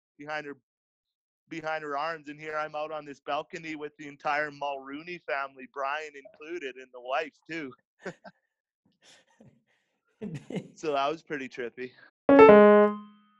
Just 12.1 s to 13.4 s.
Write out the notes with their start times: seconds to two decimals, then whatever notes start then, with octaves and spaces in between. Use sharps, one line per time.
12.29 C#4
12.39 A4
12.49 G#3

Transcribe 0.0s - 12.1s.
behind her behind her arms. And here I'm out on this balcony with the entire Mulroney family, Brian included, and the wife too. so that was pretty trippy.